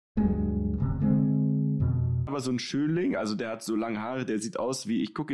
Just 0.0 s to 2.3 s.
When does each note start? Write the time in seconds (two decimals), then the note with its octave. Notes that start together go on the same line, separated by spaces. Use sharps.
0.17 D2 G2 F#3 G#3
0.78 D1 G1 C3
1.00 D3 G#3 A#3 C4
1.80 F2 B2